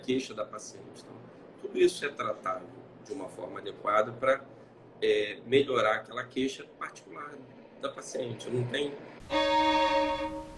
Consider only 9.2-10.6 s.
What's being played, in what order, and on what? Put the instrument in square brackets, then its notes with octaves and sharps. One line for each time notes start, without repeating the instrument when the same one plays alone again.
[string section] D#4 C#5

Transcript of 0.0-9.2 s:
queixa da paciente. Então, tudo isso é tratado de uma forma adequada para é, melhorar aquela queixa particular da paciente. Não tem